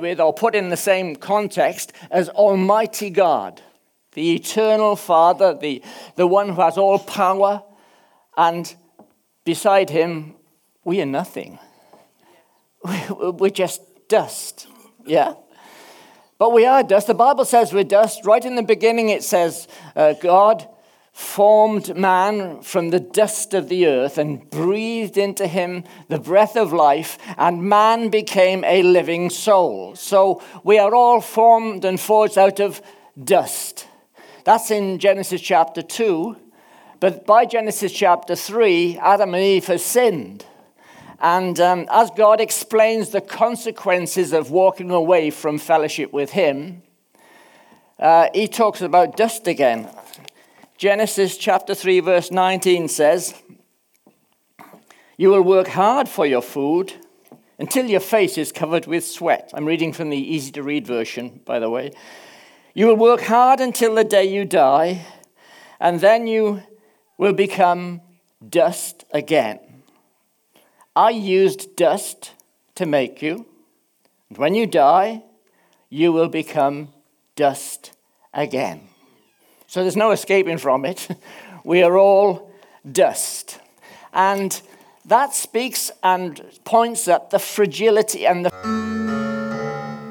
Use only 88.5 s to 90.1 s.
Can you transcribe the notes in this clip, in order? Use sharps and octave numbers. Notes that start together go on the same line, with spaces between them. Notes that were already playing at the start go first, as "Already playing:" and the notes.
Already playing: F#2
A3
C#3
D2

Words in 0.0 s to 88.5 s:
with or put in the same context as Almighty God, the eternal Father, the, the one who has all power. And beside him, we are nothing. We're just dust. Yeah? But we are dust. The Bible says we're dust. Right in the beginning, it says uh, God formed man from the dust of the earth and breathed into him the breath of life, and man became a living soul. So we are all formed and forged out of dust. That's in Genesis chapter 2. But by Genesis chapter 3, Adam and Eve have sinned. And um, as God explains the consequences of walking away from fellowship with Him, uh, He talks about dust again. Genesis chapter 3, verse 19 says, You will work hard for your food until your face is covered with sweat. I'm reading from the easy to read version, by the way. You will work hard until the day you die, and then you will become dust again. I used dust to make you, and when you die, you will become dust again. So there's no escaping from it. We are all dust. And that speaks and points at the fragility and the